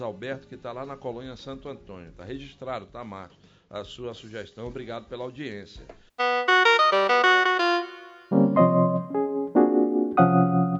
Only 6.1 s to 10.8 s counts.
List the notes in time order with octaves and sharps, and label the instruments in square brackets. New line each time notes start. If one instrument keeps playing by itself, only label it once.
[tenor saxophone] B3
F#4
A#4
D#5
G3
B3
F#4
F#4
F4
[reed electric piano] D3 G3 A#3 C4 C#4
C3 F3 C4 C#5 D#5 C6
C#4 G#4
A#3 C4 D4 F4 F#4 G#4
C3 F3 C#4 F5 F#5 D#6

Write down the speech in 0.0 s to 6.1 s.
Alberto, que está lá na colônia Santo Antônio. Está registrado, tá, Marcos? A sua sugestão. Obrigado pela audiência.